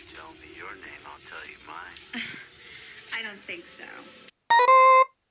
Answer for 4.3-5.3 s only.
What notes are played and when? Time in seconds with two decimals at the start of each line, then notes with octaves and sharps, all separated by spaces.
4.50 A#5
4.59 B4
4.68 C5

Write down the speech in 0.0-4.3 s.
Tell me your name, I'll tell you mine. I don't think so.